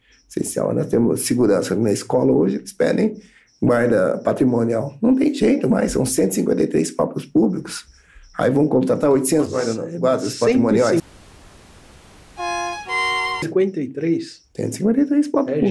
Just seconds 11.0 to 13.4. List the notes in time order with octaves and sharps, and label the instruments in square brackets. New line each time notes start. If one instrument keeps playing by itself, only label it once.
[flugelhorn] F4 [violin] G#5
[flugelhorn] F#4 [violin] A#4 C6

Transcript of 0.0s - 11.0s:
Essencial. Nós temos segurança na escola hoje, eles pedem guarda patrimonial. Não tem jeito mais, são 153 próprios públicos. Aí vão contratar 800 guardas patrimoniais.